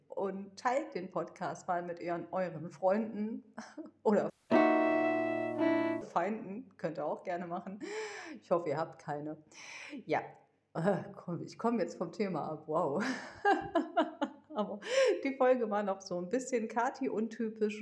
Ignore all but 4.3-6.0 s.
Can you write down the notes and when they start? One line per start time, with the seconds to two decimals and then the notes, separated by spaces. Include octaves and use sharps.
4.52 A#2 D#4 F#4 E5
5.56 D4 E4